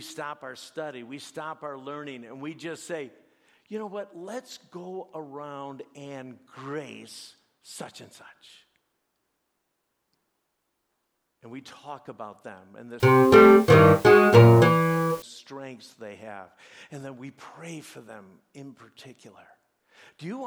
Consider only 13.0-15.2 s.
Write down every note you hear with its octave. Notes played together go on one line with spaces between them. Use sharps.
C3
G3 A3
G2 D#3 E3
G#3 F#4
F#2 A#2 A#4
E3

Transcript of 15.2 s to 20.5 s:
strengths they have. And then we pray for them in particular. Do you